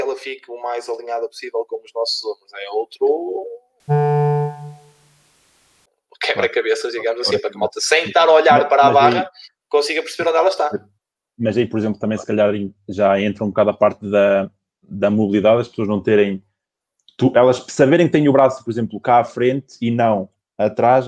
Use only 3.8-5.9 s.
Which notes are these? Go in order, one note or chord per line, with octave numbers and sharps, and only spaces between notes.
D3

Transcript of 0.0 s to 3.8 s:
ela fique o mais alinhada possível com os nossos ombros. É outro